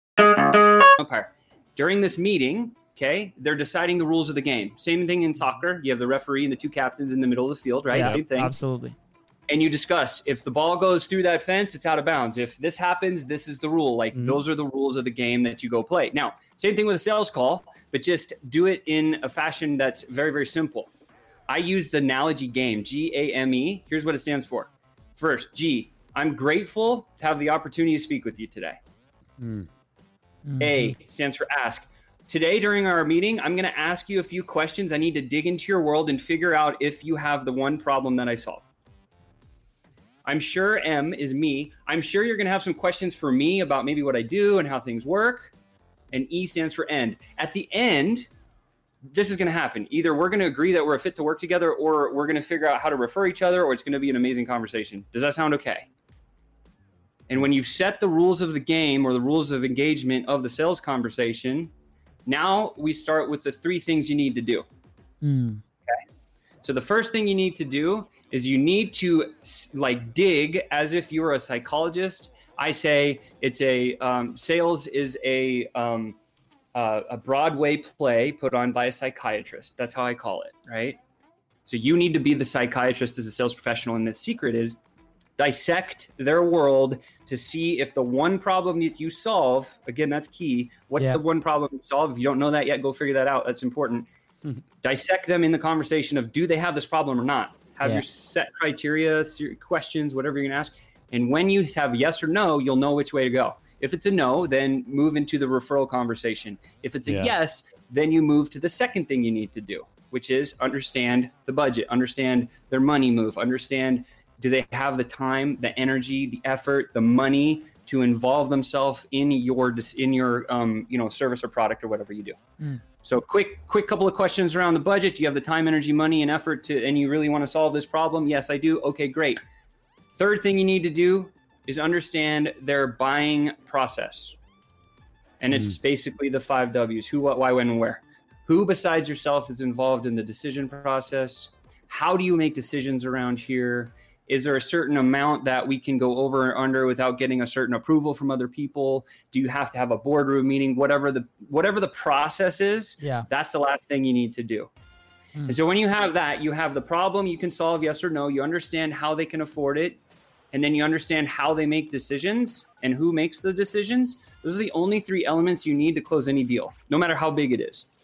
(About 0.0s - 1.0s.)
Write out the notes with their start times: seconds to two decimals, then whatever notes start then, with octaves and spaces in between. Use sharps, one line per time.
0.19 G#3
0.37 C#2
0.54 G#3
0.81 C#5